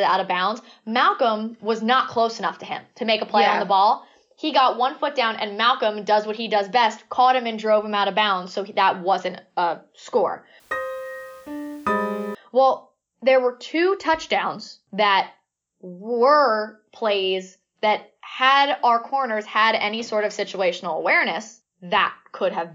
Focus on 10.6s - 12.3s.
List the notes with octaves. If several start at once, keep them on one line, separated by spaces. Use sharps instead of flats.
C5 D#6 A#6
D4
G3 G#3 C5 B5 D#6 A6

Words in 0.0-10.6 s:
out of bounds. Malcolm was not close enough to him to make a play Yeah. on the ball. He got one foot down, and Malcolm does what he does best, caught him and drove him out of bounds, so that wasn't a score.